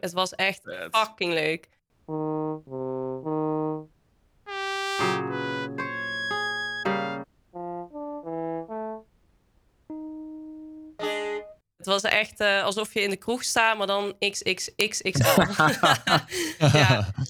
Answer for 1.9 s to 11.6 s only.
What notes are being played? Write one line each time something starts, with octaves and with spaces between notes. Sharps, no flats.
D#3
C3
D#3
G4
A#2 C#3 F#3
B4
C5 C#5 G#6
G#4
C#3 G3 A#3 F5
F3
D4
E3
A3
D#4
G#3 D4 G#4 D#5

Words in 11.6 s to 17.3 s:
Het was echt eh, alsof je in de kroeg staat, maar dan XXXXL. ja,